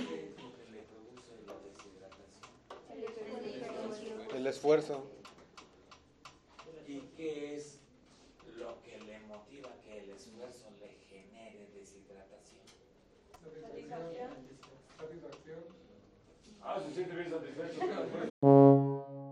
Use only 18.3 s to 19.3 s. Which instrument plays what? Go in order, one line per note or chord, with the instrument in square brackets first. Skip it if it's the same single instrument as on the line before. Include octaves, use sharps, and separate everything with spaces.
[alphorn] C#3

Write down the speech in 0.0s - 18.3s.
es lo que le produce la deshidratación? El esfuerzo. ¿Y qué es lo que le motiva que el esfuerzo le genere deshidratación? Satisfacción. Satisfacción. Ah, se siente bien satisfecho.